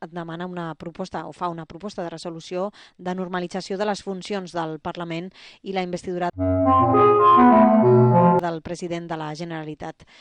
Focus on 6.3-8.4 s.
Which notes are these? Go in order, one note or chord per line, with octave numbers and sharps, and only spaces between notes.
F#2
C4
A#2
G#4
F4
B3
A3
A3
B2
F3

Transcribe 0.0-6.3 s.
demana una proposta o fa una proposta de resolució de normalització de les funcions del Parlament i la investidura